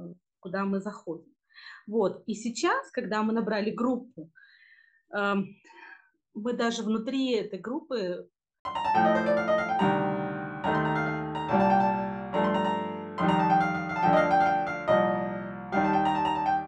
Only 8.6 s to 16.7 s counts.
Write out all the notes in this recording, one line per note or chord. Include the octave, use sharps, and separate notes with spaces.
C6
A#5
A5
A2 F3 A3 G5
D#5
C5
D5
F5
D#5
F5
G5
D2 C3 D#3 G3 A#5
D#2 D#3 A3 A#5
C6
A#5
F5
F5
A#5
C2 A#2 G3 A5
A5
G5
A5
G2 F3 A3 A#5
C6
A#5
A#5
F2 D#3 G3 C6
A#5
A5
G5
F5
F5
F5
A5
D2 D3 F3 G5
D#5
F5
G5
F5
G5
F5
C2 A#2 F3 D#5
D#2 D#3 G3 F5
A5
G5
A#5
A5
A#5
A5
G5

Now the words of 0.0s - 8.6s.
куда мы заходим. Вот. И сейчас, когда мы набрали группу, мы даже внутри этой группы